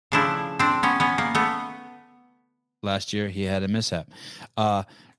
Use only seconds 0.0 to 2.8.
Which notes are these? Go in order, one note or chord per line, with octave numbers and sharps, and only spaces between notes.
C#3 F3 A3 D4 E4
C4 D4
B3 C#4
B3 C#4
A#3
A3 B3